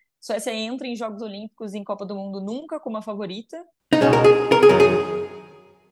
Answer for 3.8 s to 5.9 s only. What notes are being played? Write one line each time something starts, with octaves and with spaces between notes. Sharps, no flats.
D#4
C#2 B2 G#3 C#4
A#4
G#4
A#4
G#4
F#2 D#3 F#3 A#4
G#4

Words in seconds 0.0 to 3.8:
Suécia entra em Jogos Olímpicos em Copa do Mundo nunca como a favorita,